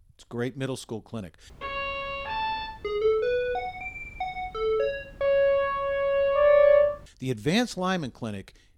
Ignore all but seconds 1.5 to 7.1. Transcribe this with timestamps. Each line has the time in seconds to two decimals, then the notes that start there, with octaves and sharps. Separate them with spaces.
1.61 C#5
2.26 A5
2.85 G#4
3.01 A4
3.22 B4
3.55 F#5
3.81 D7
4.20 F#5
4.55 A4
4.80 C#5
5.21 C#5
6.36 D5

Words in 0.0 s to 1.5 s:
It's a great middle school clinic.